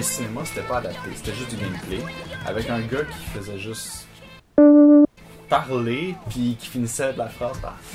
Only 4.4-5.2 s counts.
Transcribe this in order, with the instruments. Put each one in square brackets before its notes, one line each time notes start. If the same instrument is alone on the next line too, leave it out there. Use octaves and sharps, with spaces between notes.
[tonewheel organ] D4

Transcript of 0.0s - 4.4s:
Mais cinéma, c'était pas adapté. C'était juste du gameplay. Avec un gars qui faisait juste